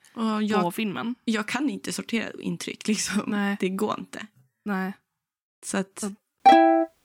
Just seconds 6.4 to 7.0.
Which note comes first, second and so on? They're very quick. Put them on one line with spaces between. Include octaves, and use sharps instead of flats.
G5 E5 E4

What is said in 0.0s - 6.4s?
Och på jag, filmen. jag kan inte sortera intryck liksom. Nej. Det går inte. Nej. Så att, Så-